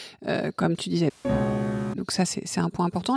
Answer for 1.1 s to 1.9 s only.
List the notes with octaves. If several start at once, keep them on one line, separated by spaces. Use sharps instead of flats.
C#2 B2 C#5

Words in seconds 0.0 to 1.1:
euh, comme tu disais.